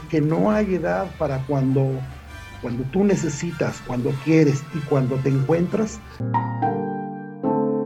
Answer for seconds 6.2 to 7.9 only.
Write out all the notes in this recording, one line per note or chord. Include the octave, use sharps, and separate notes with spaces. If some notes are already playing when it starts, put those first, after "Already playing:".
Already playing: A#2 G3 C4
A#5
D3 G3 A#3 G5
D3 A3 C4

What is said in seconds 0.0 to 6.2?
que no hay edad para cuando, cuando tú necesitas, cuando quieres y cuando te encuentras